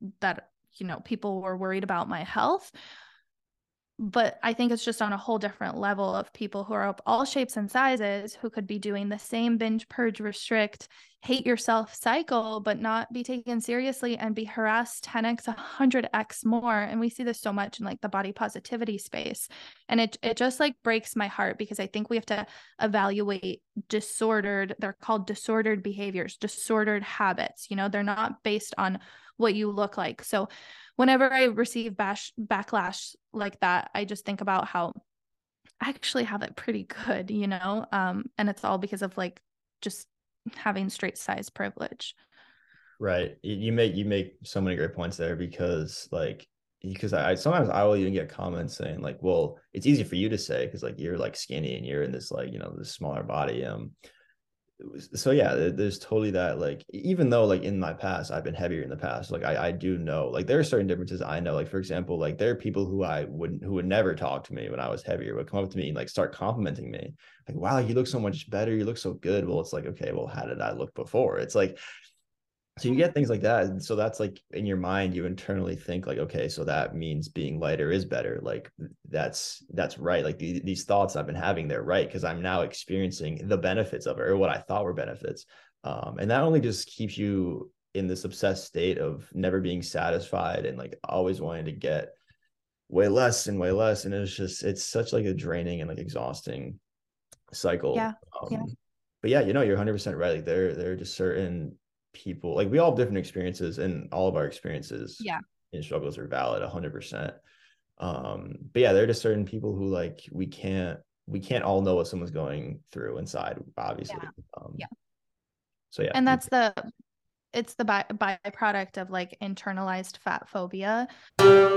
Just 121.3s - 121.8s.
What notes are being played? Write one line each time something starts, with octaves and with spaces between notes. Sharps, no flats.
G3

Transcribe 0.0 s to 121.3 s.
that you know people were worried about my health but I think it's just on a whole different level of people who are of all shapes and sizes who could be doing the same binge, purge, restrict, hate yourself cycle, but not be taken seriously and be harassed 10x, 100x more. And we see this so much in like the body positivity space. And it, it just like breaks my heart because I think we have to evaluate disordered, they're called disordered behaviors, disordered habits. You know, they're not based on what you look like. So, whenever I receive bash backlash like that, I just think about how I actually have it pretty good, you know? Um, and it's all because of like just having straight size privilege. Right. You make you make so many great points there because like because I sometimes I will even get comments saying like, well, it's easy for you to say because like you're like skinny and you're in this like, you know, this smaller body. Um, so yeah there's totally that like even though like in my past i've been heavier in the past like i i do know like there are certain differences i know like for example like there are people who i wouldn't who would never talk to me when i was heavier would come up to me and like start complimenting me like wow you look so much better you look so good. Well it's like okay well how did i look before? It's like so you get things like that and so that's like in your mind you internally think like okay so that means being lighter is better. Like that's that's right. Like the, these thoughts i've been having they're right because i'm now experiencing the benefits of it or what i thought were benefits. Um, and that only just keeps you in this obsessed state of never being satisfied and like always wanting to get way less and way less and it's just it's such like a draining and like exhausting cycle. Yeah, um, yeah. but yeah you know you're 100% right. Like there there are just certain people like we all have different experiences and all of our experiences yeah. and struggles are valid 100% um but yeah there are just certain people who like we can't we can't all know what someone's going through inside obviously. Yeah. um yeah. so yeah. And that's the it's the by, byproduct of like internalized fat phobia.